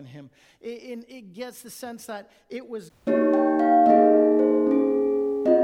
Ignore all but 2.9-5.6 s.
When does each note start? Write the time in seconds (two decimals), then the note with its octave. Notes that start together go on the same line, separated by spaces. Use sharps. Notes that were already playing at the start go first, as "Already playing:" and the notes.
3.07 A#3 D#4 G4 C#5
3.34 G5
3.59 F5
3.86 A#3 D#4 G#4 D#5
4.39 C5
4.67 C#4 G#4
5.45 C4 F4 D#5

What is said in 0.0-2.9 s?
him. It, it, gets the sense that it was